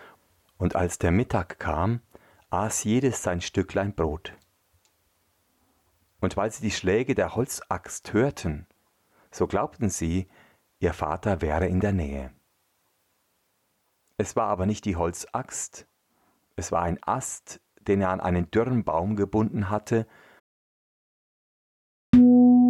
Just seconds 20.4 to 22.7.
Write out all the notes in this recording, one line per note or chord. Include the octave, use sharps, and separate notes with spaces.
B3